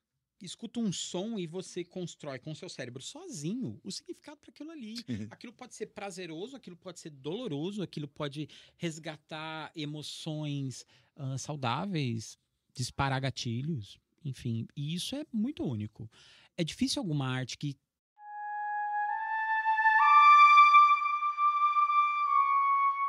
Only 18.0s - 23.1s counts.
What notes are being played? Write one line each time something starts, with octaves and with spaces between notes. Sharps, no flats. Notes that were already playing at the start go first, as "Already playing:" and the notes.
G#5
A5
D6
D6
D6
C#6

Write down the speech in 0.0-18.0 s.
escuta um som e você constrói com o seu cérebro sozinho o significado para aquilo ali. Aquilo pode ser prazeroso, aquilo pode ser doloroso, aquilo pode resgatar emoções ah, saudáveis, disparar gatilhos, enfim. E isso é muito único. É difícil alguma arte que